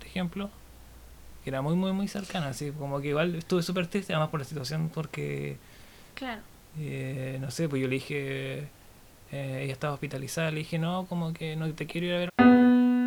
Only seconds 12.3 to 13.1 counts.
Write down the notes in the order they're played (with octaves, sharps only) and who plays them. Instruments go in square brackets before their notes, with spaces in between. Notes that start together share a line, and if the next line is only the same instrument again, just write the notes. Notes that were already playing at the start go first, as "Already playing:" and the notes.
[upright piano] B3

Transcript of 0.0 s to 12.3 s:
ejemplo que era muy muy muy cercana así como que igual estuve súper triste además por la situación porque Claro. eh, no sé, pues yo le dije, eh, ella estaba hospitalizada, le dije, no, como que no te quiero ir a ver